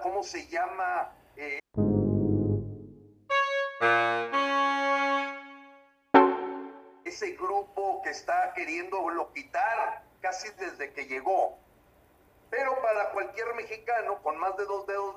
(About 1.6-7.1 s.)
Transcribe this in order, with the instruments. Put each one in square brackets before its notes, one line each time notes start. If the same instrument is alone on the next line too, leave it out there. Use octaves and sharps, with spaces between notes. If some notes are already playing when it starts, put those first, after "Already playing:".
[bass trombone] G1 [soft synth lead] G#2
[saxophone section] C#5
A#2
C#4
[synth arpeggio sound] C#4 F#4 A4 G5 A5 C6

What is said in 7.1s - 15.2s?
ese grupo que está queriendo quitar casi desde que llegó. Pero para cualquier mexicano con más de dos dedos